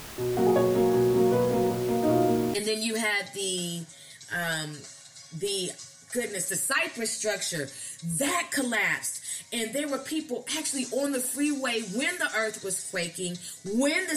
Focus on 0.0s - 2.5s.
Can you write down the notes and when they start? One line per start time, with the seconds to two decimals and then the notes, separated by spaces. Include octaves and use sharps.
0.18 B2
0.37 F#3 A#3 F#4
0.46 G#4
0.56 B2 C#5
0.75 F#3 A#3
0.93 B2
1.13 F#3 A#3
1.32 B2 B4
1.51 F#3 A#3
1.69 B2
1.89 A#3
2.03 D#4
2.08 B2 F4
2.27 A#3